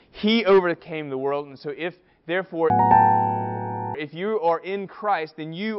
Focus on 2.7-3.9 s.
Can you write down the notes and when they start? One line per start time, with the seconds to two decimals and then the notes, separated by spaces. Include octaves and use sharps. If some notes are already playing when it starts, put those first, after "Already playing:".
Already playing: A2 F#3 B3 F#5 G#5
2.79 A#5
2.91 G5 A5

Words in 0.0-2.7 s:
He overcame the world, and so if therefore